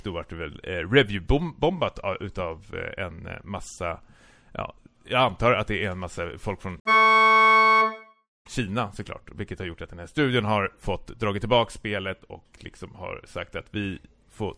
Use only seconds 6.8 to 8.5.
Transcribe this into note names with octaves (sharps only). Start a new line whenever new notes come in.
A3 C#6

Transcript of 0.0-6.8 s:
då var det väl eh, review-bombat av, utav eh, en eh, massa, ja, jag antar att det är en massa folk från